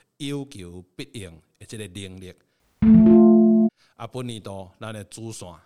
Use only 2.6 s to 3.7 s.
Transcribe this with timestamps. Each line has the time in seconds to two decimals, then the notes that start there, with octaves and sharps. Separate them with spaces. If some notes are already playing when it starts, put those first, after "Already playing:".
2.82 A3
2.94 F3
3.06 F4